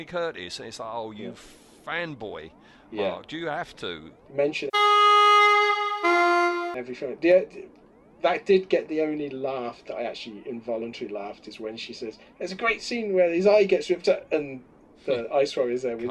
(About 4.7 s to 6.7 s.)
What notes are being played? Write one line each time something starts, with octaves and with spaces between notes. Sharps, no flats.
G#4
F4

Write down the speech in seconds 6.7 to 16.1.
everything? film. The, that did get the only laugh that I actually involuntarily laughed is when she says, "There's a great scene where his eye gets ripped out," and the ice warrior is there with